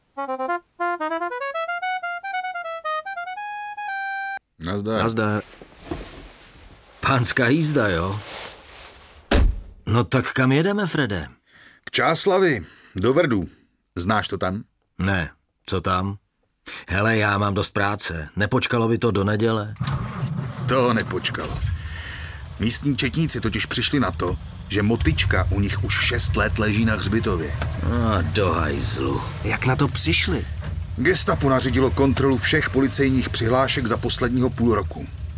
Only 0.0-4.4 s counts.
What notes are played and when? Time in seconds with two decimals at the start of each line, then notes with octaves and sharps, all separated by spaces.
0.17 C#4
0.28 C4
0.39 C4
0.48 F4
0.80 F4
1.00 D#4
1.10 E4
1.20 F4
1.31 B4
1.41 C#5
1.54 E5
1.68 F5
1.82 F#5
2.03 F5
2.24 G5
2.33 F#5
2.44 F#5
2.54 F5
2.64 E5
2.85 D#5
3.06 G5
3.16 F5
3.26 F#5
3.37 G#5
3.77 G#5
3.88 G5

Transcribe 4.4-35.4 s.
Nazdar. Nazdar. Pánská jízda, jo? No tak kam jedeme, Frede? K Čáslavi, do Vrdu. Znáš to tam? Ne, co tam? Hele, já mám dost práce. Nepočkalo by to do neděle? To nepočkalo. Místní četníci totiž přišli na to, že motička u nich už šest let leží na hřbitově. A do hajzlu. Jak na to přišli? Gestapo nařídilo kontrolu všech policejních přihlášek za posledního půl roku.